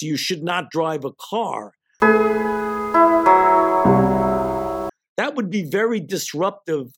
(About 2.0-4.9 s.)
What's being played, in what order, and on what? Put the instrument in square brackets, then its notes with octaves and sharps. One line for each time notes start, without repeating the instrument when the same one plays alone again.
[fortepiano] A3 [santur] G#4 B4
[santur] E4
F#3
[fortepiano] C2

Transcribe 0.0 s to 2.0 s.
You should not drive a car.